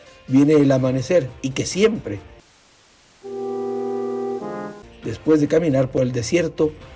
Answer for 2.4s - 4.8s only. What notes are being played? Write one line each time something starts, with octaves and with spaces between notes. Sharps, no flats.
A#2 B3 G4
E2 G2 D3 F3 G#3